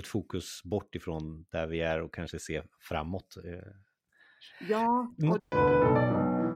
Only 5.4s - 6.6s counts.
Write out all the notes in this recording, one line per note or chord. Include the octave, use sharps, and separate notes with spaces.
E1 D2 D3 B4
B4
B1 B2 F#3 A4
D5
B1 B2 F#3
E3